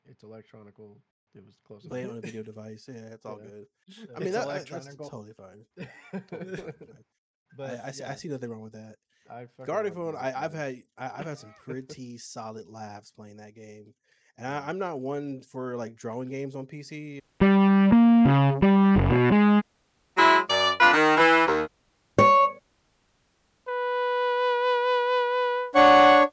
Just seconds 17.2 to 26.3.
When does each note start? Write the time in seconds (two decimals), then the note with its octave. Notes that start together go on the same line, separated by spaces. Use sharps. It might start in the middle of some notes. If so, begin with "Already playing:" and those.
17.41 G3
17.92 A#3
18.25 C#3
18.62 G3
18.96 F#1
19.11 B2
19.32 G#3
20.17 F#3 G#3 E4
20.50 F#2 D5
20.81 F2 D4 F4 B4
20.94 D#3
21.18 E3
21.47 D#2
22.18 C#5
23.68 B4
25.75 D4 C#5 F#5 C#6